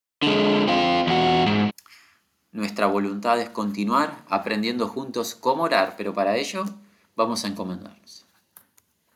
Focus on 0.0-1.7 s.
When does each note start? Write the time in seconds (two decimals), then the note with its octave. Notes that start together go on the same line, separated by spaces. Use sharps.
0.22 D3 G#3
0.68 C4 F4
1.07 E2 F#4
1.46 G#2